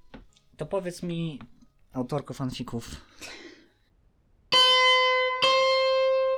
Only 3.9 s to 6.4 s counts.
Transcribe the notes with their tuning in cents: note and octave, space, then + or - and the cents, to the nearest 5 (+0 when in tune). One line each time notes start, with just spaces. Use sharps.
C5 -45
C5 +15